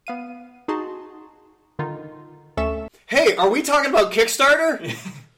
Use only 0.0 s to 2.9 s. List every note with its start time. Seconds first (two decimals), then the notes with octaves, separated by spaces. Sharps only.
0.07 B3 F5 D#7
0.68 D#4 F#4 G#4 A5 C6
1.79 D3 D#3 D#4 F4
2.57 D2 C#4 A4 E5 C#6 E7